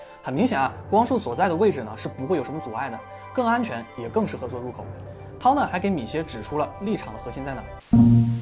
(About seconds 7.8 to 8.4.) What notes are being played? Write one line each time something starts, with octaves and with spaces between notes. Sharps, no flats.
A#2 A#3